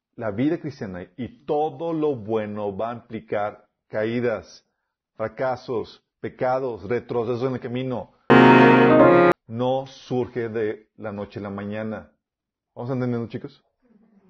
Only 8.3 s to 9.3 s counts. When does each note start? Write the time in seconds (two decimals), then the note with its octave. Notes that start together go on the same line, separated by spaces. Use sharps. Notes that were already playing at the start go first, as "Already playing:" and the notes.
Already playing: C3 D#3 F#3 A#3 F4 F#4 G#4 A#4
8.90 D#4
8.99 C#3 F3 C#4 F4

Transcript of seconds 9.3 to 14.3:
No surge de la noche a la mañana. ¿Vamos entendiendo, chicos?